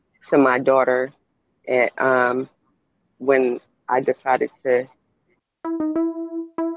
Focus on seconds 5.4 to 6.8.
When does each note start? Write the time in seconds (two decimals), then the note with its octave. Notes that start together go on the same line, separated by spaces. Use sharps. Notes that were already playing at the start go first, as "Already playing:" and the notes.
5.64 E4
5.80 D#4
5.96 E4
6.58 E4